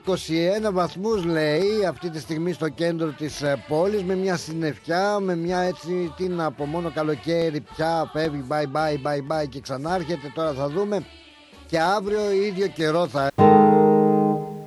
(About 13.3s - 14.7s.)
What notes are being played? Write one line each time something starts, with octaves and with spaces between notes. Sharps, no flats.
D#3 G#3 A4 A#4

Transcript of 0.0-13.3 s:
21 βαθμούς λέει αυτή τη στιγμή στο κέντρο της ε, πόλης με μια συννεφιά, με μια έτσι τι να πω μόνο καλοκαίρι πια φεύγει bye bye bye bye και ξανάρχεται. Τώρα θα δούμε και αύριο ίδιο καιρό θα